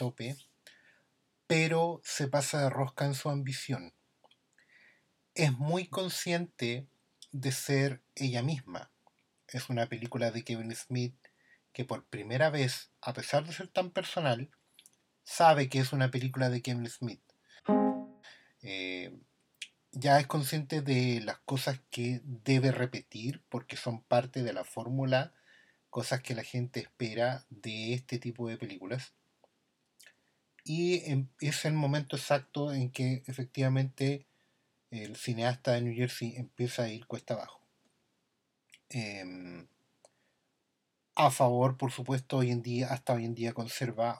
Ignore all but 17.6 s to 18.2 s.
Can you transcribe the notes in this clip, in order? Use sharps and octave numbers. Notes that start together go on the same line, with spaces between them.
G#3 C4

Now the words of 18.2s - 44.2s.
Eh, ya es consciente de las cosas que debe repetir porque son parte de la fórmula, cosas que la gente espera de este tipo de películas y es el momento exacto en que efectivamente el cineasta de New Jersey empieza a ir cuesta abajo. Em, a favor, por supuesto, hoy en día, hasta hoy en día conserva